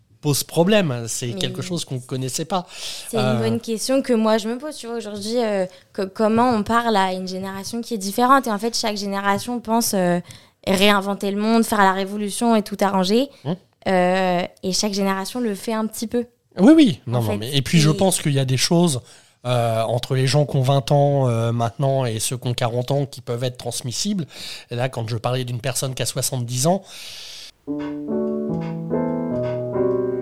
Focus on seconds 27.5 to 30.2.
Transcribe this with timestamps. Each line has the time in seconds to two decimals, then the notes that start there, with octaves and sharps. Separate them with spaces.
27.67 D3
28.08 A3 D4 F#4
28.49 E3
28.90 B3 E4 A4 C5
29.31 B2
29.73 G3 C4 F#4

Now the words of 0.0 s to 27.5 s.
pose problème. C'est Mais- quelque chose qu'on connaissait pas. C'est une Euh. bonne question que moi je me pose, tu vois, aujourd'hui, euh, comment on parle à une génération qui est différente. Et en fait, chaque génération pense euh, réinventer le monde, faire la révolution et tout arranger. Mmh. Euh, et chaque génération le fait un petit peu. Oui, oui. Non, En non, fait, mais, et puis, je c'est- pense qu'il y a des choses euh, entre les gens qui ont 20 ans euh, maintenant et ceux qui ont 40 ans qui peuvent être transmissibles. Et là, quand je parlais d'une personne qui a 70 ans,